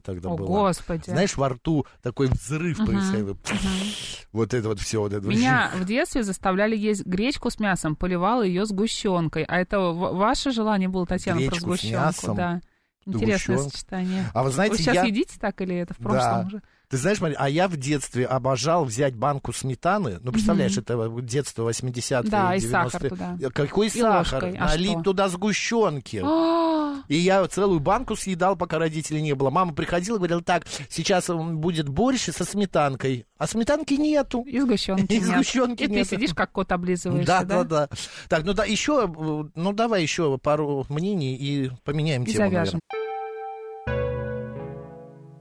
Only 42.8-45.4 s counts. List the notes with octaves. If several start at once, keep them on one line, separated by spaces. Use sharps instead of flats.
A4 G5
D2 B2 B4 C#5
C#3 E3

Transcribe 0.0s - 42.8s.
тогда О, было. Господи. Знаешь, во рту такой взрыв происходил. Вот это вот все. Вот это. Меня в детстве заставляли есть гречку с мясом, поливала ее сгущенкой. А это ваше желание было, Татьяна, Гречку про с сгущенку? мясом, Да. Интересное сочетание. А вы знаете, сейчас я- едите так или это в Да. прошлом уже? Ты знаешь, Мария, а я в детстве обожал взять банку сметаны. Ну, представляешь, это вот детство 80-е, Да, и 90-е. сахар туда. Какой И сахар? ложкой. А Налить что? туда сгущенки. А, И я целую банку съедал, пока родителей не было. Мама приходила и говорила, так, сейчас будет борщ со сметанкой. А сметанки нету. И сгущенки И нет. сгущенки И ты нет. сидишь, как кот облизываешься, Да, да? да, да. Так, ну да, еще, э, ну давай еще пару мнений и поменяем И тему, завяжем